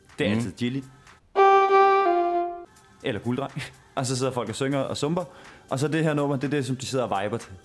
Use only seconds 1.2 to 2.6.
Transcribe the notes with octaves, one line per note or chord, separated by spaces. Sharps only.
G4
G4
F4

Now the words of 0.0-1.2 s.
Det er mm. altid Gilly.